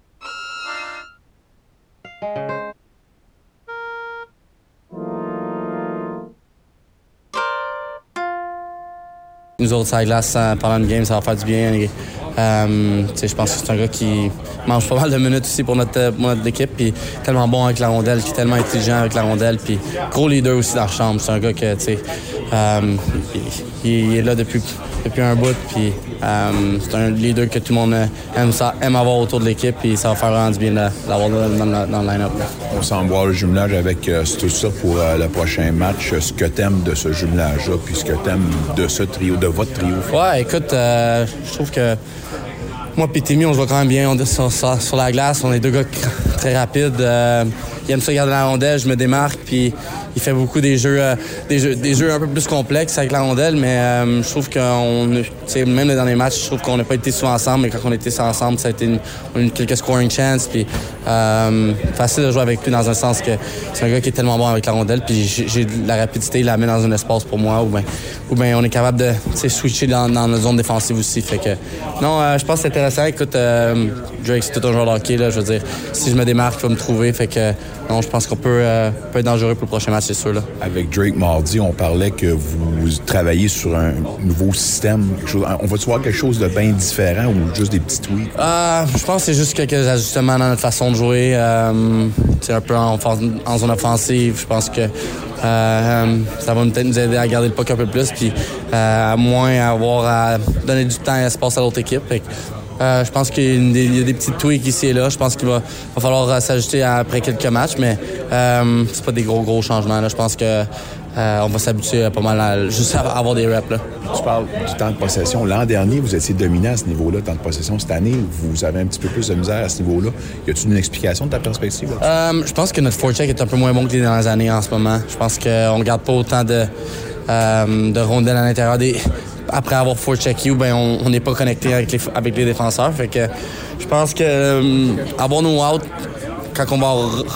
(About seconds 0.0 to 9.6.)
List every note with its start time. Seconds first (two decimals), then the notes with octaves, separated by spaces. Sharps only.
0.22 E6 F6
0.66 D4 D#4 F4
2.05 F5
2.22 G#3
2.36 C#3
2.49 C5
3.68 A#4
4.92 E3 F#3 A3 A#3 D#4 F4
7.33 A#4 C5 D5
8.16 F4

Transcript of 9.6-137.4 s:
nous autres sur la glace pendant une game, ça va faire du bien. Euh, je pense que c'est un gars qui mange pas mal de minutes aussi pour notre, euh, pour notre équipe, puis tellement bon avec la rondelle, qui est tellement intelligent avec la rondelle, puis gros leader aussi dans la chambre. C'est un gars que, tu sais, euh, il est là depuis, depuis un bout, puis euh, c'est un leader que tout le monde euh, aime, ça, aime avoir autour de l'équipe, puis ça va faire vraiment du bien de l'avoir dans, dans le- dans le line-up. On semble voir le jumelage avec euh, tout ça pour euh, le prochain match. Ce que t'aimes de ce jumelage-là, puis ce que t'aimes de ce trio, de votre trio. Ouais, écoute, je trouve que moi et Timmy, on se voit quand même bien on est sur- sur la glace. On est deux gars très rapides. Euh, il aime ça garder la rondelle, je me démarque, puis il fait beaucoup des jeux, euh, des jeux, des jeux un peu plus complexes avec la rondelle, mais euh, je trouve qu'on, même les derniers matchs, je trouve qu'on n'a pas été souvent ensemble, mais quand on était ensemble, ça a été une, quelques scoring chances, puis euh, facile de jouer avec lui dans un sens que c'est un gars qui est tellement bon avec la rondelle, puis j'ai la rapidité, il la met dans un espace pour moi, ou bien ou ben on est capable de switcher dans, dans la zone défensive aussi. Fait que non, euh, je pense que c'est intéressant. Écoute, euh, Drake, c'est tout un joueur hockey, là, je veux dire, si je me démarque, il va me trouver. Fait que non, je pense qu'on peut, euh, peut être dangereux pour le prochain match, c'est sûr. Là. Avec Drake mardi, on parlait que vous travaillez sur un nouveau système. quelque chose- on va-tu voir quelque chose de bien différent ou juste des petits tweaks? Euh, je pense que c'est juste quelques ajustements dans notre façon de jouer. Euh, c'est un peu en, en zone offensive. Je pense que euh, ça va peut-être nous aider à garder le puck un peu plus, puis euh, à moins avoir à donner du temps et espace à l'autre équipe. Fait euh, je pense qu'il y a des, il y a des petits tweaks ici et là. Je pense qu'il va, va falloir euh, s'ajuster après quelques matchs, mais euh, c'est pas des gros gros changements. Là. Je pense que euh, on va s'habituer pas mal à juste à avoir des reps. Là. Tu parles du temps de possession. L'an dernier, vous étiez dominé à ce niveau-là, temps de possession. Cette année, vous avez un petit peu plus de misère à ce niveau-là. Y a-t-il une explication de ta perspective? Euh, je pense que notre forecheck est un peu moins bon que les dernières années en ce moment. Je pense qu'on ne garde pas autant de, euh, de rondelles à l'intérieur des. Après avoir forechecké ou ben on n'est pas connecté avec les, avec les défenseurs. Fait que je pense que euh, avoir nos out quand on va re-